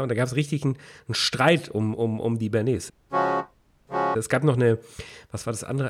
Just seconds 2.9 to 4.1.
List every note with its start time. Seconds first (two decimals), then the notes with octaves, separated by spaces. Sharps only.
3.12 C#3 F3 G#3 C#4 F#4
3.90 C#3 F3 G#3 C#4 F#4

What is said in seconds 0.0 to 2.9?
Und da gab es richtig einen, einen, Streit um, um, um die Bernays.